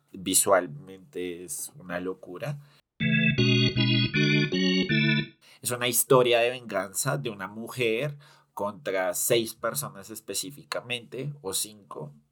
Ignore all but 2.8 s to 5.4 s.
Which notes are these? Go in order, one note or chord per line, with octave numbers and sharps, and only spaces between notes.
C#3 E3 A3
B2 G#3 C#4 F#4
B2 G#3 C#4 E4
D3 G#3 D4 F#4
F#3 C#4 F#4
D3 A3 E4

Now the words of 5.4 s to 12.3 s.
Es una historia de venganza de una mujer contra seis personas específicamente, o cinco,